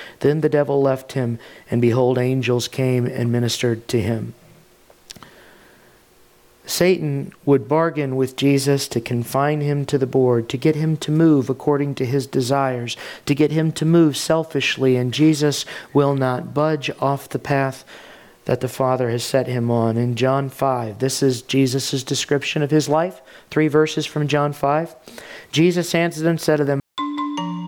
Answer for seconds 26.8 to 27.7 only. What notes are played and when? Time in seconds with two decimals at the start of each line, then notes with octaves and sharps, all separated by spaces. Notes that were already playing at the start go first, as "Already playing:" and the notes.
26.98 D4 C6
27.18 D4 C6
27.37 F3 A#5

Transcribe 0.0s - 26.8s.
Then the devil left him, and behold, angels came and ministered to him. Satan would bargain with Jesus to confine him to the board, to get him to move according to his desires, to get him to move selfishly, and Jesus will not budge off the path that the Father has set him on. In John 5, this is Jesus' description of his life. Three verses from John 5. Jesus answered and said to them,